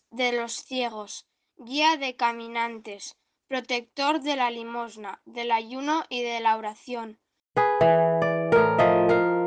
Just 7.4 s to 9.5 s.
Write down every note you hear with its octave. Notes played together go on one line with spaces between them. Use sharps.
G#4 B4
E3
D5
A2 A#4
F3 D#5 E5
A#4 F5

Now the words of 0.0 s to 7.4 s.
de los ciegos, guía de caminantes, protector de la limosna, del ayuno y de la oración,